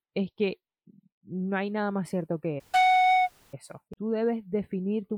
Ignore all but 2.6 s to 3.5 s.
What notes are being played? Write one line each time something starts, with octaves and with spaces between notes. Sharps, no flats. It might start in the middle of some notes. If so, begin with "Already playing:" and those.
F#5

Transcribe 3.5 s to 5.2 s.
eso. Tú debes definir tu